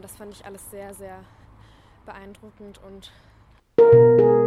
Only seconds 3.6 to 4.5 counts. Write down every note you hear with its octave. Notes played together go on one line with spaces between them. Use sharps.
A#4
B2
G#4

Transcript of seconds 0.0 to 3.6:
Das fand ich alles sehr, sehr beeindruckend und